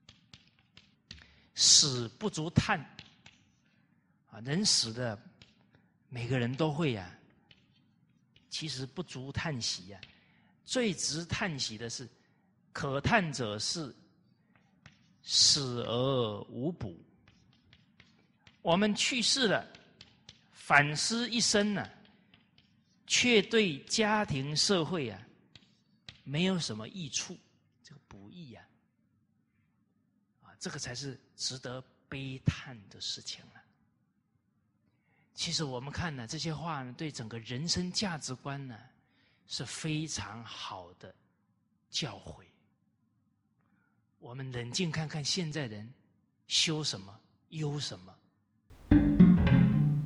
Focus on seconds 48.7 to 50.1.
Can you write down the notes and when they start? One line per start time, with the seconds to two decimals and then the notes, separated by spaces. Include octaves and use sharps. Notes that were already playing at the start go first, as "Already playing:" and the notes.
48.91 G#1 G#3 D4
49.19 F3 F#3 A3 A#3
49.36 F1 D#2 C#3
49.51 C3 F3 G#3 C4
49.72 D3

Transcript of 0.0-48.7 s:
死不足叹啊，人死的每个人都会呀，其实不足叹息呀，最值叹息的是，可叹者是死而无补。我们去世了，反思一生呢。却对家庭社会啊没有什么益处，这个不义呀，啊，这个才是值得悲叹的事情了。其实我们看呢，这些话呢，对整个人生价值观呢是非常好的教诲。我们冷静看看现在人修什么、忧什么、